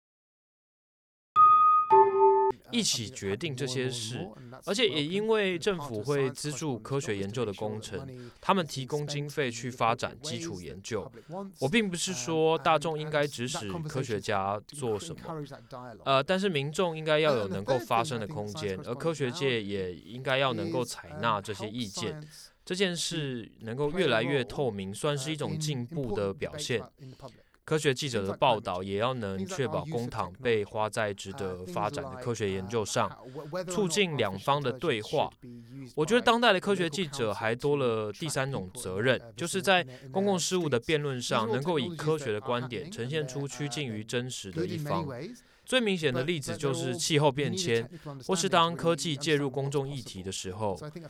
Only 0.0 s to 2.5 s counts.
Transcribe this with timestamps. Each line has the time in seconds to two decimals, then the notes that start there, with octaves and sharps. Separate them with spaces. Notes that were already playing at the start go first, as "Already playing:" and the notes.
1.36 D#6
1.90 G4 A5